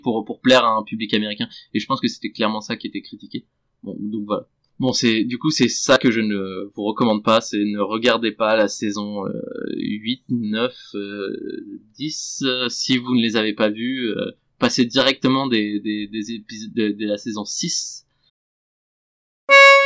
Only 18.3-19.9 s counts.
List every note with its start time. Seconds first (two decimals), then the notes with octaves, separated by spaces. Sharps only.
19.50 C#5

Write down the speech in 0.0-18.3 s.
pour pour plaire à un public américain. Et je pense que c'était clairement ça qui était critiqué. Bon donc voilà. Bon c'est du coup c'est ça que je ne vous recommande pas. C'est ne regardez pas la saison 8 9 10 si vous ne les avez pas vus passez directement des des, des épisodes de la saison 6